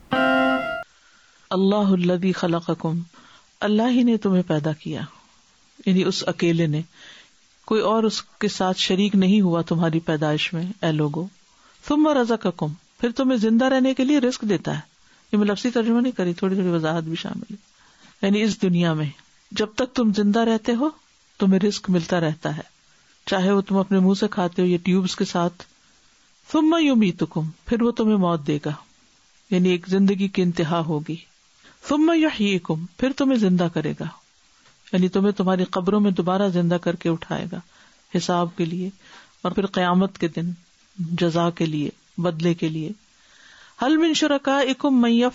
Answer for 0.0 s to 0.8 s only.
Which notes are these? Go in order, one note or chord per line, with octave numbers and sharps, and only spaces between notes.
C4 E5 F5